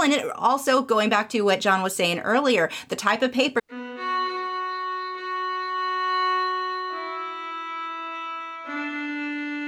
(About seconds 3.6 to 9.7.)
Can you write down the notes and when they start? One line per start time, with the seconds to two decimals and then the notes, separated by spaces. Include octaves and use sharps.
3.69 B3
3.98 F#4
4.28 F#4
5.16 F#4
6.91 E4
8.66 D4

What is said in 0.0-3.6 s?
And it also, going back to what John was saying earlier, the type of paper